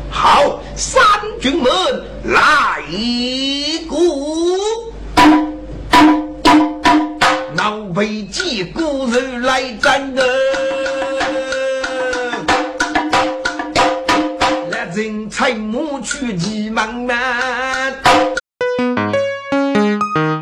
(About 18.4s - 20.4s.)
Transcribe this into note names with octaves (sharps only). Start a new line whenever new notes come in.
B4
B3
G#2
C#5
C#4
G#3
D#6
D#3